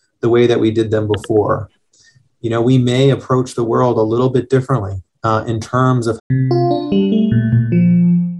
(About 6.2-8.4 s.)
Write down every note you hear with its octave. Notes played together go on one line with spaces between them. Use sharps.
C3
F4
D4
G3
A3
A#2
A#2
F3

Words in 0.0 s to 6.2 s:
the way that we did them before. You know, we may approach the world a little bit differently uh, in terms of